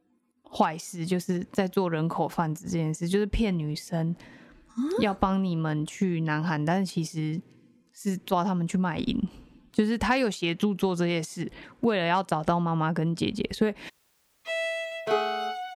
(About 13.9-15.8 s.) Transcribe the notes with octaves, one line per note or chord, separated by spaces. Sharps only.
E5
A3 G#4 F#5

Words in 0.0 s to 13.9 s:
坏事，就是在做人口贩子这件事，就是骗女生要帮你们去南韩，但是其实是抓他们去卖淫。就是他有协助做这些事，为了要找到妈妈跟姐姐，所以